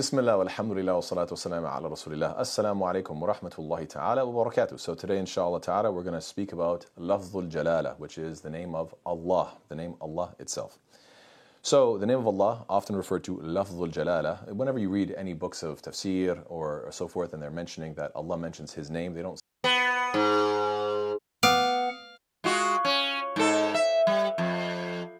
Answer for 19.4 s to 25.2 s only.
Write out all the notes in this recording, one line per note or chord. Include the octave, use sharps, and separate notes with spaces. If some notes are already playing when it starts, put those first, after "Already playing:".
B3
G#2
B3 F5 F#5 D6 D#6 D7
G#3 F4 F#4
C#4
G#2 A4
E5
G3
F2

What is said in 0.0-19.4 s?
Bismillah, alhamdulillah, salatu wa salam ala rasulillah. Assalamu alaikum wa rahmatullahi ta'ala wa barakatuh. So today, inshallah ta'ala, we're going to speak about Lafzul Jalala, which is the name of Allah, the name Allah itself. So the name of Allah, often referred to Lafzul Jalala, whenever you read any books of tafsir or so forth and they're mentioning that Allah mentions His name, they don't